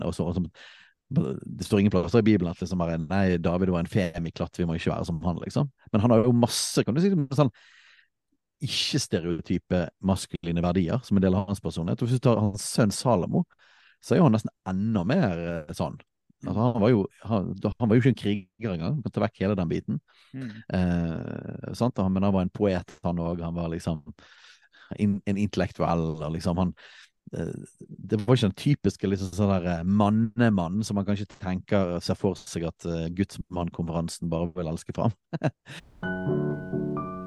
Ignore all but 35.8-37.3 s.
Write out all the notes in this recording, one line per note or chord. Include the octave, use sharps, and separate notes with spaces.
F#2 F#6
D3 F#3 A3
F#2
D3 F#3 A3
F#2 D6